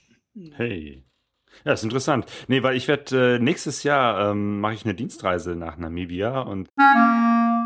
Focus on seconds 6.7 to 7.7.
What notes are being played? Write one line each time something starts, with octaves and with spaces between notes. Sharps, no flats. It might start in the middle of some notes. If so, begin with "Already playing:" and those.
C#4
A#3